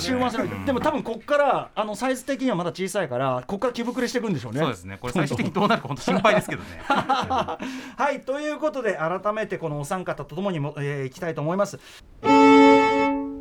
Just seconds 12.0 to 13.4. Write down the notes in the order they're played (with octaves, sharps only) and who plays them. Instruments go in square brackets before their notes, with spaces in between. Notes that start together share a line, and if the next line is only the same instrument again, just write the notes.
[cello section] C#4 A4